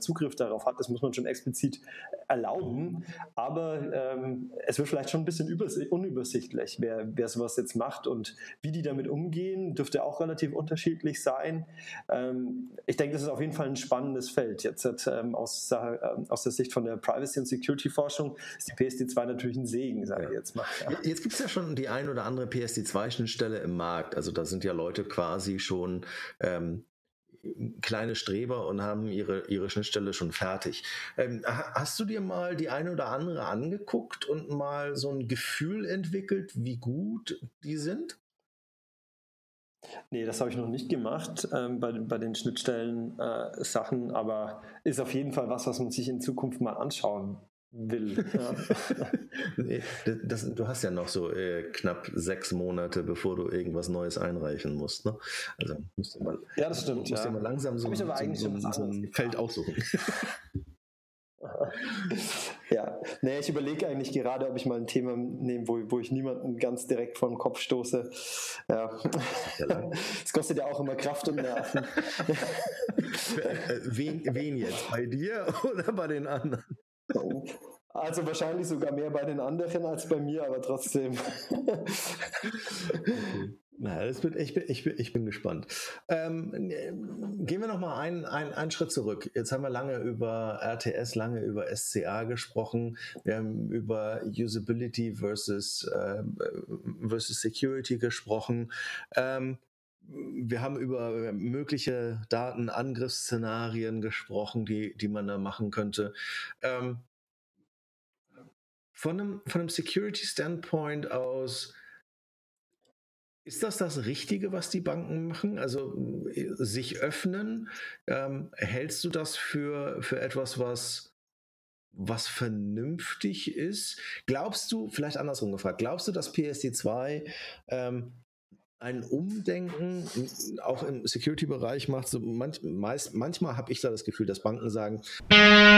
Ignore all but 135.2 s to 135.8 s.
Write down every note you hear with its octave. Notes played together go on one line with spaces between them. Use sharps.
G#3